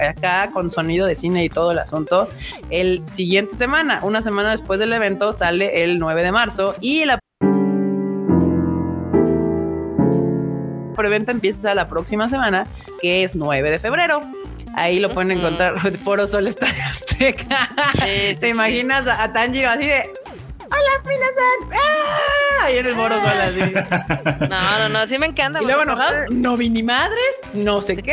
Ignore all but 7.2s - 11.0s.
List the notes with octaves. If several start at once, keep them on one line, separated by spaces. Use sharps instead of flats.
D3 G3 C#4 G4
F1 F2 E3
E2 E3 A3 E4 G4
C#3 F3 A3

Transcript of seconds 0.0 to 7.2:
acá con sonido de cine y todo el asunto, el siguiente semana, una semana después del evento, sale el 9 de marzo y la